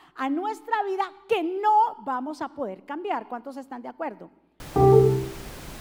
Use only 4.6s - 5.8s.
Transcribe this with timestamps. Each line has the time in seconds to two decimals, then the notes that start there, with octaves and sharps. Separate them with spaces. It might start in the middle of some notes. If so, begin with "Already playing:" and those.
4.76 C2 G4
4.92 A4